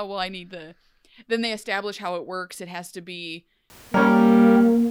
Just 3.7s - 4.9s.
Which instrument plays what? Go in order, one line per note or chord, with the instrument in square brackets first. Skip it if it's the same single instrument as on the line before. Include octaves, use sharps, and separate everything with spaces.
[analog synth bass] G3 [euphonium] A#3 [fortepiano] C#4 A#4